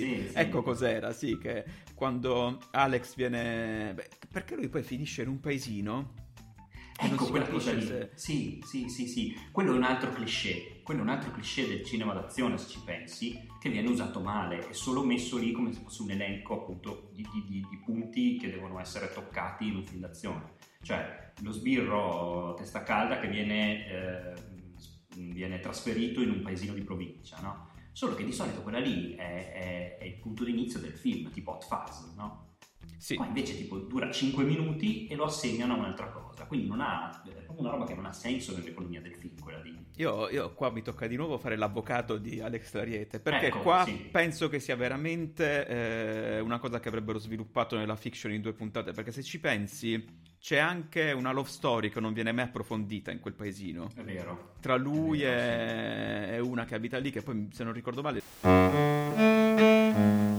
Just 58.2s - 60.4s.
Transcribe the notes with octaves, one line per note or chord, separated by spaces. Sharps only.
F#2
D3
A3
A3
G#2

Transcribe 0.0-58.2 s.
Sì, sì. Ecco cos'era, sì, che quando Alex viene... beh, perché lui poi finisce in un paesino... Ecco quella cosa lì. se- Sì, sì, sì, sì. Quello è un altro cliché. Quello è un altro cliché del cinema d'azione, se ci pensi, che viene usato male. È solo messo lì come se fosse un elenco appunto di, di- di- di punti che devono essere toccati in un film d'azione. Cioè, lo sbirro testa calda che viene, eh, viene trasferito in un paesino di provincia, no? Solo che di solito quella lì è, è- è il punto d'inizio del film, tipo Hot Fuzz, no? Sì. Qua invece tipo dura 5 minuti e lo assegnano a un'altra cosa, quindi non ha, una roba che non ha senso nell'economia del film, quella di... Io, io qua mi tocca di nuovo fare l'avvocato di Alex Lariete, perché Ecco, qua sì. penso che sia veramente eh, una cosa che avrebbero sviluppato nella fiction in due puntate, perché se ci pensi c'è anche una love story che non viene mai approfondita in quel paesino. È vero. Tra lui È e e una che abita lì, che poi se non ricordo male